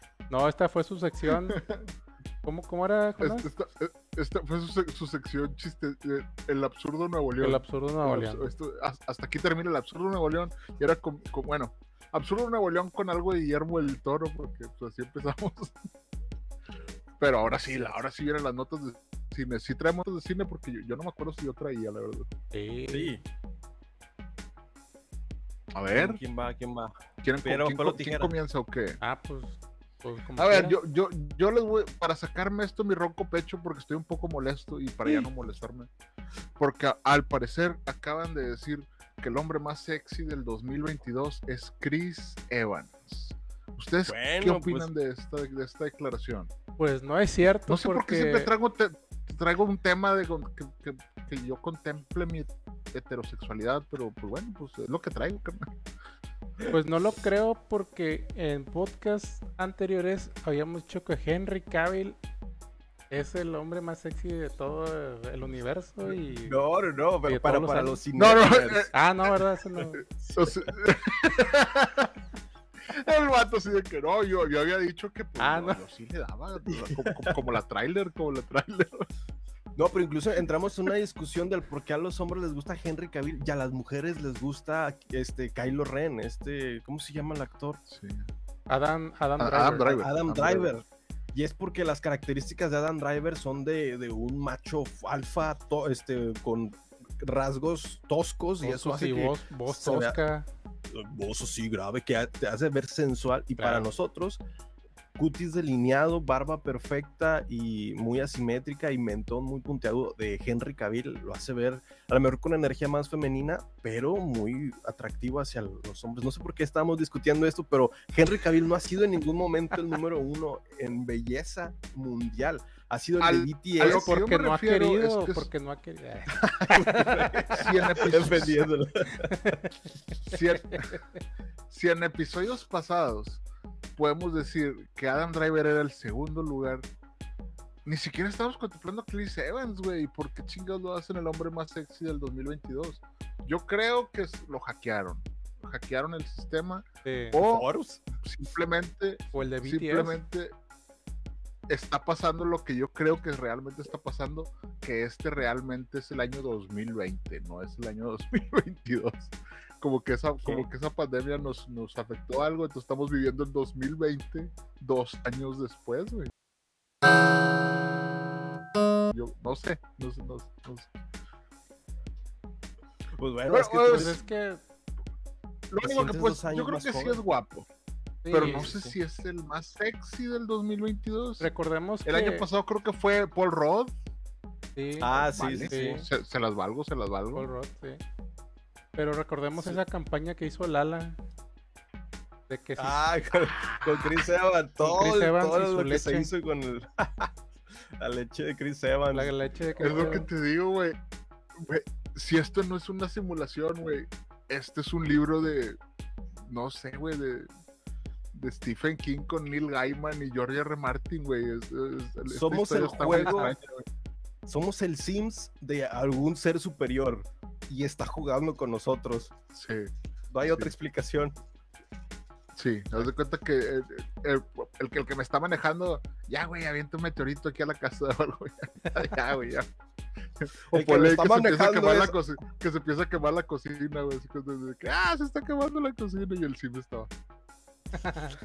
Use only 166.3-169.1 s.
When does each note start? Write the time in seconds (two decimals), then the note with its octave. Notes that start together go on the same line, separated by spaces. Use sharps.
167.03 C#3 E3 F3 F#5 E6 G6
168.75 G#3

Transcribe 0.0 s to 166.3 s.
No, esta fue su sección. ¿Cómo, cómo era? Jonás? Esta, esta- esta fue su, sec- su sección chiste, eh, el absurdo Nuevo León. El absurdo Nuevo León. esto- hasta aquí termina el absurdo Nuevo León. Y era con, con- bueno, absurdo Nuevo León con algo de Guillermo el Toro, porque pues así empezamos. Pero ahora sí, ahora sí vienen las notas de cine. Sí traemos notas de cine porque yo, yo no me acuerdo si yo traía, la verdad. Sí. A ver, ¿Quién va? ¿Quién va? ¿quieren, Pero, ¿quién, quién tijera. comienza o qué? Ah, pues. pues como A ver, yo, yo, yo les voy, para sacarme esto mi ronco pecho, porque estoy un poco molesto y para ya no molestarme, porque a- al parecer acaban de decir que el hombre más sexy del 2022 es Chris Evans. ¿Ustedes qué Bueno, opinan de, esta, de esta declaración? Pues no es cierto. No sé por qué porque... siempre traigo, te- traigo un tema de que, que- que yo contemple mi heterosexualidad, pero pues bueno, pues es lo que traigo. carnal. Pues no lo creo porque en podcasts anteriores habíamos dicho que Henry Cavill es el hombre más sexy de todo el universo y... No, no, no, pero para, los para años. los No, no, cinéfilos. Ah, no, ¿verdad? Eso no. El vato así de que no, yo, yo había dicho que pues, Ah, no. yo sí le daba, como, como- como la trailer, como la trailer. No, pero incluso entramos en una discusión del por qué a los hombres les gusta Henry Cavill y a las mujeres les gusta este Kylo Ren, este, ¿cómo se llama el actor? Sí. Adam, Adam Driver. Adam Driver. Adam Driver. Y es porque las características de Adam Driver son de, de un macho alfa to- este, con rasgos toscos y eso hace y que voz, voz se vea- tosca. voz así grave que te hace ver sensual y Claro. para nosotros cutis delineado, barba perfecta y muy asimétrica y mentón muy punteado de Henry Cavill lo hace ver a lo mejor con energía más femenina, pero muy atractivo hacia los hombres. No sé por qué estamos discutiendo esto, pero Henry Cavill no ha sido en ningún momento el número uno en belleza mundial. Ha sido el Al- de a lo BTS. yo Porque me no ha querido, es que es- porque no ha querido. Si en, episodios, defendiéndolo. si en- si en episodios pasados podemos decir que Adam Driver era el segundo lugar, ni siquiera estamos contemplando a Chris Evans, güey. ¿Por qué chingados lo hacen el hombre más sexy del 2022? Yo creo que lo hackearon. Hackearon el sistema Sí. o Horus. simplemente O el de BTS. simplemente está pasando lo que yo creo que realmente está pasando, que este realmente es el año 2020, no es el año 2022. Como que esa, como que esa pandemia nos, nos afectó algo, entonces estamos viviendo el 2020 dos años después, güey.